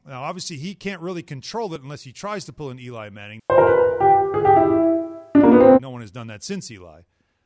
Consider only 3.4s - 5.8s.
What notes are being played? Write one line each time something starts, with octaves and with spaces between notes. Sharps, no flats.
C5
A#4
B4
G4
G#4
G4
E4
D4
A#3
B3
C4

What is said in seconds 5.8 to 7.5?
No one has done that since Eli.